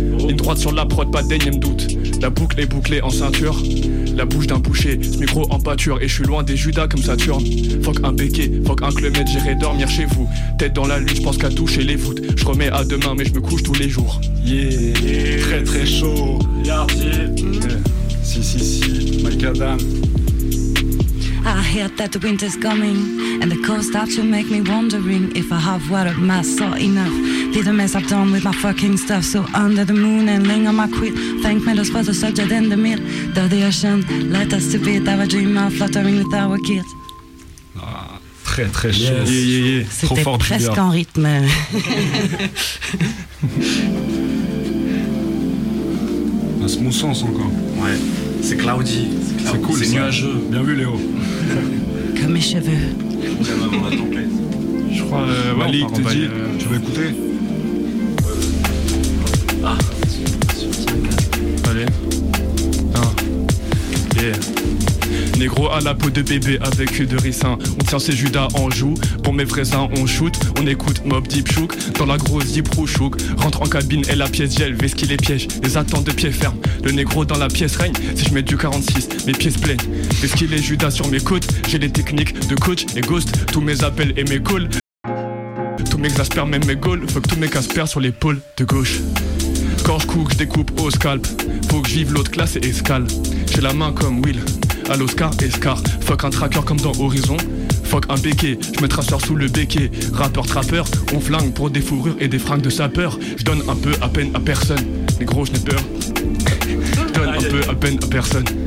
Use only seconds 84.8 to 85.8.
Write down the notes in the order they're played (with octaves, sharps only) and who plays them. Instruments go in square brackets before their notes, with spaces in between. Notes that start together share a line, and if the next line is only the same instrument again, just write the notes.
[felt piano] A#2 G#3 C4
A#2 G#3 C4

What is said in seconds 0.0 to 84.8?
Ligne droite sur la prod, pas d'énième doute. La boucle est bouclée en ceinture. La bouche d'un boucher, ce micro en pâture. Et je suis loin des Judas comme Saturne. Fuck un béquet, fuck un club, j'irai dormir chez vous. Tête dans la lune, je pense qu'à toucher les voûtes. Je remets à demain mais je me couche tous les jours. Yeah, très très chaud. Si, si, si, Mike Adam. I hear that the winter's coming and the cold starts to make me wondering if I have watered my soul enough. Little mess I've done with my fucking stuff. So under the moon and laying on my quid, thank me for the subject in the middle of the ocean. Let us to be our dream of fluttering with our kids. Très très chaud. Yes. Yeah, yeah, yeah. Trop C'était fort, presque Julia. en rythme. Un smooth sens encore. Ouais, c'est cloudy. C'est cool, c'est nuageux. Bien vu, Léo. Comme mes cheveux. Comme avant la tempête. Je crois, euh, ouais, Malik, on t'es va dit, euh, tu vas écouter Ah, Allez. Un. Yeah. Négro à la peau de bébé avec de ricin. On tient ses judas en joue. Pour mes voisins, on shoot. On écoute Mob Deep Chouk. Dans la grosse Deep Chouk. Rentre en cabine et la pièce gèle. Vesqui les pièges. Les attentes de pied ferme. Le négro dans la pièce règne. Si je mets du 46, mes se plaignent. Vesqui les judas sur mes côtes? J'ai les techniques de coach et ghost. Tous mes appels et mes calls.